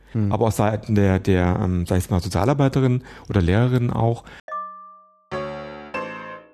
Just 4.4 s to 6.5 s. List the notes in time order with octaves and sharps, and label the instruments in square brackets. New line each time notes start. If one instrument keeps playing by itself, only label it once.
[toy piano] D#5 D6
[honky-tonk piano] D2 C#5 [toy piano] F#4 A4 C#6
[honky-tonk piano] A1 C5 E7 [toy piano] D#4 G#4 B4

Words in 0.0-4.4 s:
Hm. Aber aus Seiten der, der ähm, sag ich mal, Sozialarbeiterin oder Lehrerin auch,